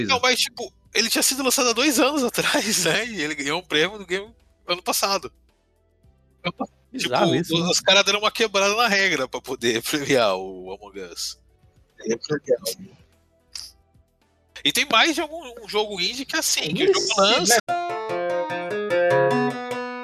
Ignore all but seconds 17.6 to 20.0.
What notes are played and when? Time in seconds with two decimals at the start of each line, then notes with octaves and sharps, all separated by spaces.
17.69 F4
17.90 A3
18.09 F3
18.30 D#4
18.50 F3
18.71 G#3
18.90 F3
19.10 C#3
19.31 B3
19.50 B3
19.71 B3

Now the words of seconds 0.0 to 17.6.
É, então, mas tipo, ele tinha sido lançado há dois anos atrás, né? E ele ganhou um prêmio do Game, ano passado. Bizarro tipo, isso, né? os caras deram uma quebrada na regra pra poder premiar o Among Us. E tem mais de algum um jogo indie que é assim, que o jogo lança.